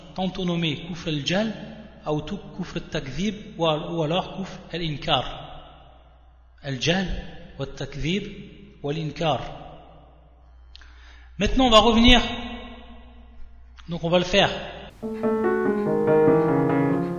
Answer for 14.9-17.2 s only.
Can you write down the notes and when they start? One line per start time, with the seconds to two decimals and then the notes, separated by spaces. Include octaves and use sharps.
15.03 A3
15.23 A3
15.44 F#4
15.65 G#3
15.86 D#3
16.07 D#3
16.27 E3
16.48 C#3
16.69 C#3
16.90 F3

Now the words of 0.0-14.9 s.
tantôt nommé kufr al-jal ou al-takvib ou alors kufr al-inkar. Al-jal ou al-takvib ou al-inkar. Maintenant on va revenir, donc on va le faire